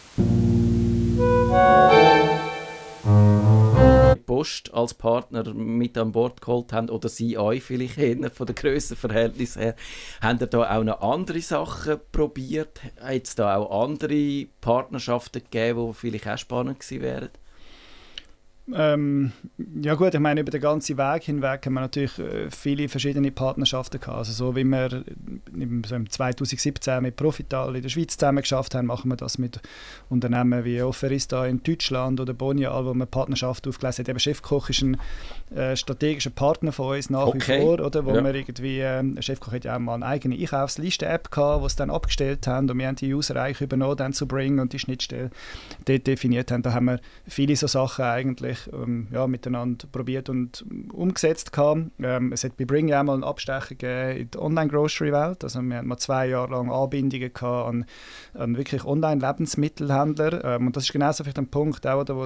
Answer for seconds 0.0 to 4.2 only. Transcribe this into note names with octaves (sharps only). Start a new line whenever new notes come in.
A#1 G2 A#2
B4
D2 C#5 F#5
D#3 E3 A4 G5
G#2
A2
C2 C4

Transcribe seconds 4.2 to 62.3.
Post als Partner mit an Bord geholt haben oder sie euch vielleicht eher von der Grössenverhältnis her, haben ihr da auch noch andere Sachen probiert? Hat es da auch andere Partnerschaften gegeben, die vielleicht auch spannend gewesen wären? Ähm, ja gut, ich meine, über den ganzen Weg hinweg haben wir natürlich äh, viele verschiedene Partnerschaften gehabt. Also so wie wir im, so im 2017 mit Profital in der Schweiz zusammen geschafft haben, machen wir das mit Unternehmen wie Offerista in Deutschland oder Bonial, wo wir Partnerschaften aufgelesen haben. Eben Chefkoch ist ein äh, strategischer Partner von uns nach Okay. wie vor, oder? Wo Ja. wir irgendwie, ähm, Chefkoch hat ja auch mal eine eigene Einkaufsliste-App gehabt, die sie dann abgestellt haben und wir haben die User eigentlich übernommen dann zu Bring und die Schnittstelle dort definiert haben. Da haben wir viele so Sachen eigentlich ähm, ja, miteinander probiert und umgesetzt. gehabt. Ähm, es hat bei Bring ja mal einen Abstecher gegeben in die Online-Grocery-Welt. Also wir haben mal zwei Jahre lang Anbindungen gehabt an, an wirklich Online-Lebensmittelhändler. Ähm, und das ist genauso vielleicht ein Punkt, auch, oder, wo